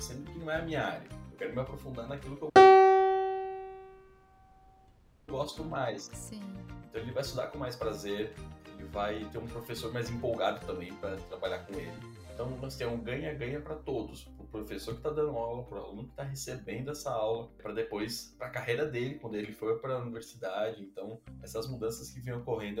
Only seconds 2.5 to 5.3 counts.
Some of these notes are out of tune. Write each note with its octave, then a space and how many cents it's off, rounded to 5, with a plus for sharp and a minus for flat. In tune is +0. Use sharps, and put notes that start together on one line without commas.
G4 -45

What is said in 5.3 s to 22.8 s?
gosto mais. Sim. Então ele vai estudar com mais prazer, ele vai ter um professor mais empolgado também para trabalhar com ele. Então nós temos um ganha-ganha para todos, para o professor que está dando aula, para o aluno que está recebendo essa aula, para depois para a carreira dele quando ele for para a universidade. Então essas mudanças que vêm ocorrendo,